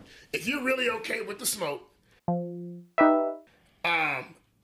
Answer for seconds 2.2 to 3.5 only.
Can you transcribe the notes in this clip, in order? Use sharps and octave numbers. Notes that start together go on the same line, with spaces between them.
F3
D#4 G4 B4 E5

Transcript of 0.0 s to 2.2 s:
If you're really okay with the smoke,